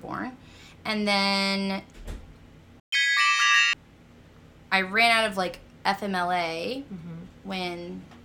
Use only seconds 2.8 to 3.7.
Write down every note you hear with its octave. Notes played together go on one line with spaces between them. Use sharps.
G#6 B6 C#7 D#7 G7
D6 A#6 D7 E7 F#7
D6 F6 G#6 B6 F7
A#6 F7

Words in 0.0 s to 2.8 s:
born. And then